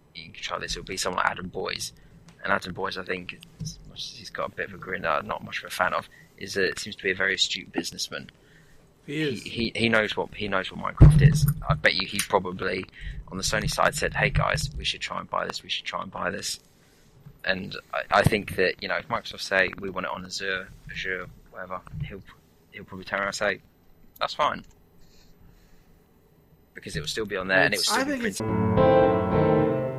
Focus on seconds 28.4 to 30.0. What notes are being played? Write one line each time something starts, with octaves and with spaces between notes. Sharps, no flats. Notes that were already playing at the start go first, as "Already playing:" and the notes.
Already playing: A2
F#2
D#3 A3 C4 E4
F#2
D#3 A3 C4 E4
C3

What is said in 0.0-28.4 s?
You can try this. It'll be someone like Adam Boyes, and Adam Boyes, I think, as much as he's got a bit of a grin I'm not much of a fan of, is that it seems to be a very astute businessman He he, is. he he knows what he knows what Minecraft is. I bet you he probably on the Sony side said, "Hey guys, we should try and buy this. We should try and buy this." And I, I think that you know if Microsoft say we want it on Azure, Azure, whatever, he'll he'll probably turn around and say, "That's fine," because it will still be on there and it will still I be think it's